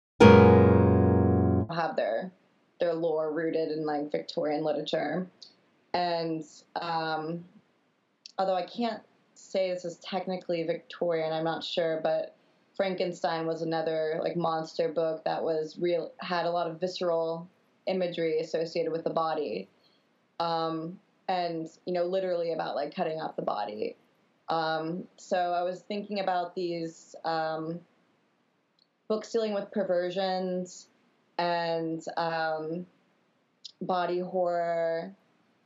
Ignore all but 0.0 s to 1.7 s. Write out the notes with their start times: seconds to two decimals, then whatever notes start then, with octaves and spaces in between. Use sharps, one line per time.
0.20 F#2 A#2 G#3 B3 A#4 G#5